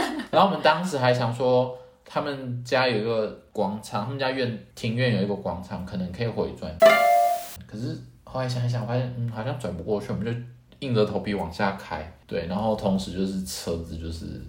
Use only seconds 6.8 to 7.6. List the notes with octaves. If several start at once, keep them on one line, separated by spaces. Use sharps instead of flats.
D5 E5 F5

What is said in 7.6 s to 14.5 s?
可是后来想一想，发现嗯，好像转不过去，我们就硬着头皮往下开。对，然后同时就是车子就是